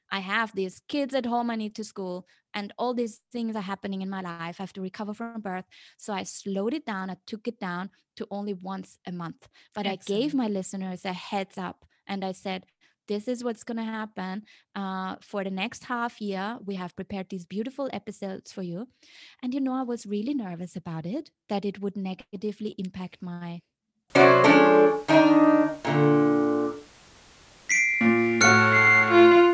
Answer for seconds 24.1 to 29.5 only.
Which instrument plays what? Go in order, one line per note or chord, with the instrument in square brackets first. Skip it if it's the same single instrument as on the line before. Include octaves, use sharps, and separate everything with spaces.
[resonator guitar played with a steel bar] C3 F#3 C#4 F#4 C5 D5
F3 G#3 C#4 D4 A4
D#3 D4 D#4
A#2 D3
[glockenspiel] B6 C7 D7
[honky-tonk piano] A#2
[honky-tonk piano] A2 F#4 [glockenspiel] F6 F#6 C#7
[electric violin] C7
F4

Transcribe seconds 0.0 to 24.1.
i have these kids at home i need to school and all these things are happening in my life. I have to recover from birth. So i slowed it down. I took it down to only once a month. But Excellent. i gave my listeners a heads up and i said this is what's going to happen uh, for the next half year. We have prepared these beautiful episodes for you. And you know, I was really nervous about it, that it would negatively impact my